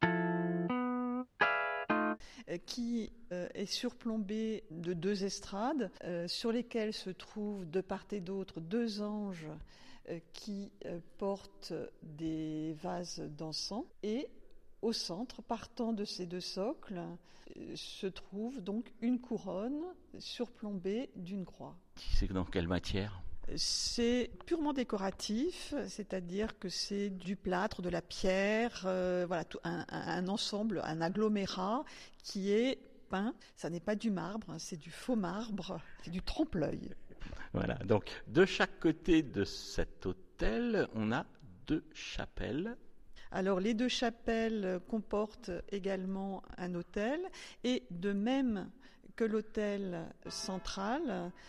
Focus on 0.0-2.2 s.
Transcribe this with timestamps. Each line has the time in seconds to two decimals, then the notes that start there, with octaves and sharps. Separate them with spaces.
0.03 F3 E4 A4
0.70 B3
1.41 G#4 B4 D5 E5 F5
1.90 A3 D#4 F4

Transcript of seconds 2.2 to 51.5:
qui euh, est surplombé de deux estrades euh, sur lesquelles se trouvent de part et d'autre deux anges euh, qui portent des vases d'encens et au centre, partant de ces deux socles, se trouve donc une couronne surplombée d'une croix. C'est dans quelle matière? C'est purement décoratif, c'est-à-dire que c'est du plâtre, de la pierre, euh, voilà, tout, un, un, ensemble, un agglomérat qui est peint. Ça n'est pas du marbre, hein, c'est du faux marbre, c'est du trompe-l'œil. Voilà. Donc, de chaque côté de cet hôtel, on a deux chapelles alors les deux chapelles comportent également un hôtel et de même que l'hôtel central,